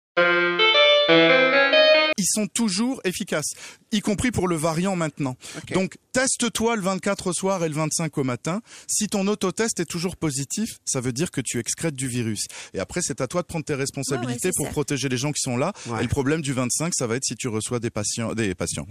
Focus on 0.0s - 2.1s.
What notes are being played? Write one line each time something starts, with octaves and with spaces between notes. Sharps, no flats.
F3
A4
D5
E3
C4
C#4
D#5
D#4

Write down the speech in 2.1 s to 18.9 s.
Ils sont toujours efficaces, y compris pour le variant maintenant. Donc, teste-toi le 24 au soir et le 25 au matin. Si ton autotest est toujours positif, ça veut dire que tu excrètes du virus. Et après, c'est à toi de prendre tes responsabilités pour ça. protéger les gens qui sont là. Ouais. Et le problème du 25, ça va être si tu reçois des patients, des patients,